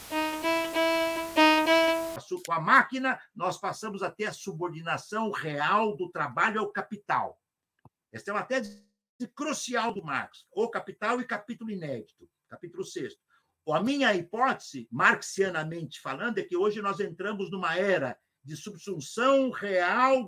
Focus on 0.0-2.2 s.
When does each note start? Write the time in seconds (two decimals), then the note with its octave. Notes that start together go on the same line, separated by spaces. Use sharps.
0.11 D#4
0.43 E4
0.74 E4
1.36 D#4
1.67 E4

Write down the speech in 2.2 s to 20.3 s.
Com a, máquina, nós passamos a ter a subordinação real do trabalho ao capital. Essa é uma tese crucial do Marx, o capital e capítulo inédito, capítulo sexto. A minha hipótese, marxianamente falando, é que hoje nós entramos numa era de subsunção real